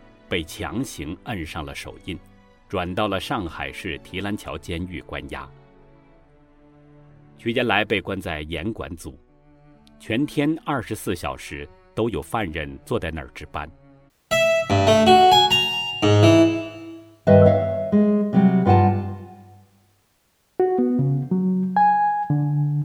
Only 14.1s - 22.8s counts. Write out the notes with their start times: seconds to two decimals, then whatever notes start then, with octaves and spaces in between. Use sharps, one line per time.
14.31 E5
14.70 G2
14.87 A3
15.07 F#4
15.32 G#5
15.51 A#5
16.03 G#2
16.23 E3
17.27 G2 D#3 B4 D#5 E5 A5
17.45 C#5 E5 F5
17.92 G#3
18.33 C3 F#3 G3
18.66 G2 F4 F#5 G#5 A5
20.60 F#4
20.79 B3
20.99 C#3
21.31 F#3
21.77 G#5
22.30 D3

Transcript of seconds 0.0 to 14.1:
被强行摁上了手印。转到了上海市提篮桥监狱关押。瞿延来被关在严管组，全天二十四小时都有犯人坐在那儿值班，